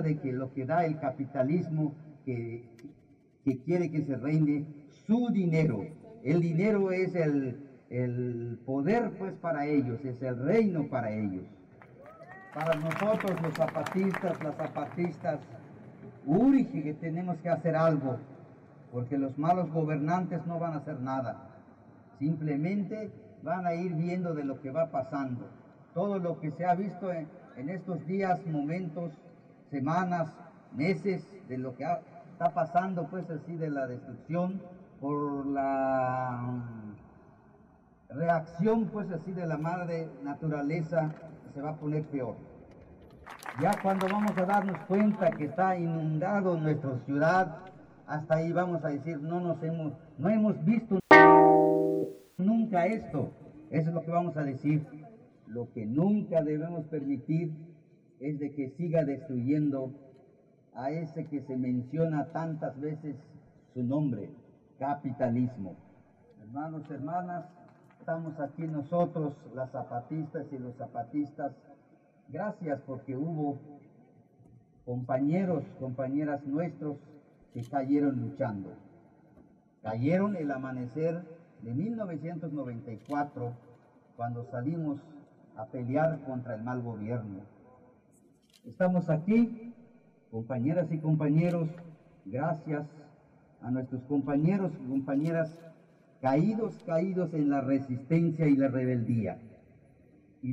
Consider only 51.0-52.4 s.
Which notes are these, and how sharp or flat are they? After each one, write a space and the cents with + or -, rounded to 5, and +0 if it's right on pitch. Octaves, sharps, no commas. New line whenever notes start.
E3 +0 D#4 -25 G4 -20